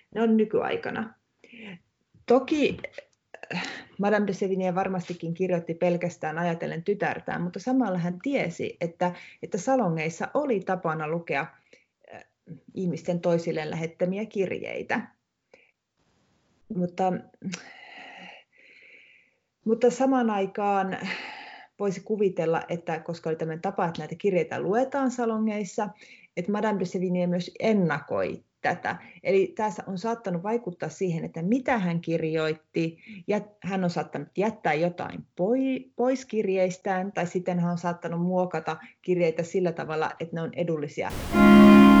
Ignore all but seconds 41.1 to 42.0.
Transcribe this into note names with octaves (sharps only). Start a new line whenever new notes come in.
D#3 G#3 C#4 F4